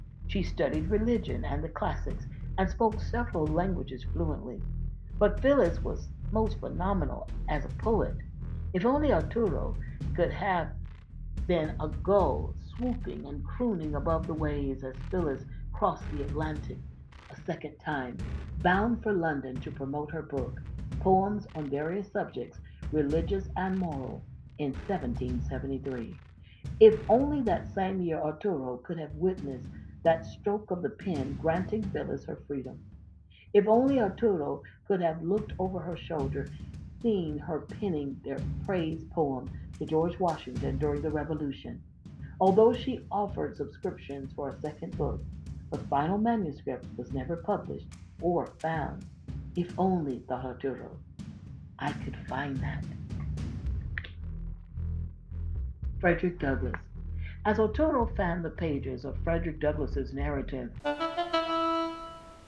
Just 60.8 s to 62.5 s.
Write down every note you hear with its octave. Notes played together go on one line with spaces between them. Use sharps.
D4
E4
F4
E4
E4